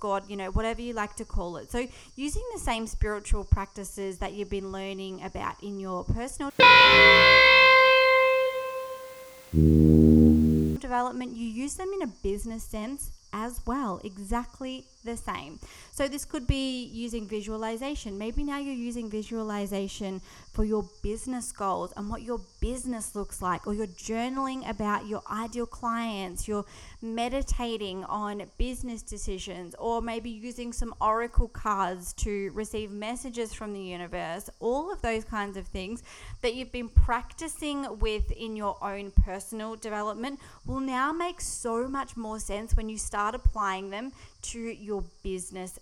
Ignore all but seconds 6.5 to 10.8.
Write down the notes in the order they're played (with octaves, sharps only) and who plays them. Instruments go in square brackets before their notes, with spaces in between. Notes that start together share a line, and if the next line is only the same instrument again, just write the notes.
[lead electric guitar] C5 B5
[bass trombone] D#2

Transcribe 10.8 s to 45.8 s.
development, you use them in a business sense as well, exactly the same. So this could be using visualization. Maybe now you're using visualization for your business goals and what your business looks like, or you're journaling about your ideal clients, you're meditating on business decisions, or maybe using some oracle cards to receive messages from the universe. All of those kinds of things that you've been practicing with in your own personal development will now make so much more sense when you start applying them to your business